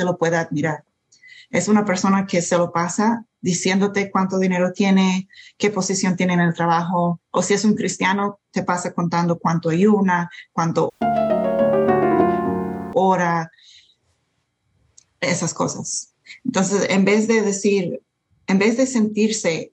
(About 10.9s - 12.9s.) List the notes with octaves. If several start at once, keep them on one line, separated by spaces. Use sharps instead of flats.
D2 F5
E5
F#3 D#5
C#5
D2 C#5
G4
D2 F#4
F4
E4
F#2 F4
F#2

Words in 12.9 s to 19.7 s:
ora, esas cosas. Entonces, en vez de decir, en vez de sentirse